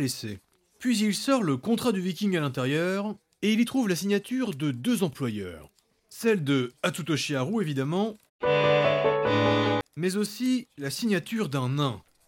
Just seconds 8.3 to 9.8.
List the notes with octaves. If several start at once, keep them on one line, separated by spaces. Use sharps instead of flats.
D3 G#3 B3 B4 D5
B4 D5
C#5 E5
A4 C#5
A2 G#3 D4 B4 D5
G#4 B4
G#4 B4